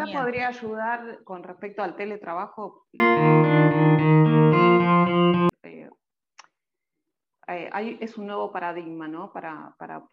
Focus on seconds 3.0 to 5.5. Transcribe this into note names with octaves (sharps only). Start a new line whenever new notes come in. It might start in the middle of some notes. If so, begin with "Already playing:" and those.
Already playing: A#3 F4
D#3
D4
D#3
D#3
A#3
F3 F4
F3
F3
F3